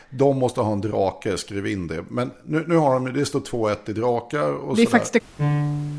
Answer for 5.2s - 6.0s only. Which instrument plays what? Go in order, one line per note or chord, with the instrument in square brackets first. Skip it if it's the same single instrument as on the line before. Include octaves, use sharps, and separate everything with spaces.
[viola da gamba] D3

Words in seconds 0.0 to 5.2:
De måste ha en drake, skriv in det. Men nu, nu har de, det står 2-1 i drakar. Och Det är så faktiskt där.